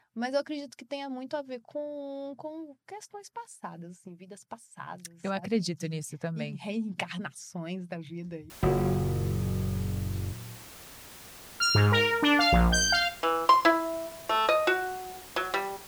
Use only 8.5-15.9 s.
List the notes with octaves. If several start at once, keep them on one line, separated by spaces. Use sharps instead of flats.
F#1 A#2 F#3
F6
G#2
A#4
D4
F5
A#1
G6
F5
E3
C6
E4
A3
D#5
F#4
F#3
G3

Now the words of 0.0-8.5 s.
Mas eu acredito que tenha muito a ver com, com questões passadas, assim, vidas passadas. Eu sabe? acredito nisso E também. reencarnações da vida aí.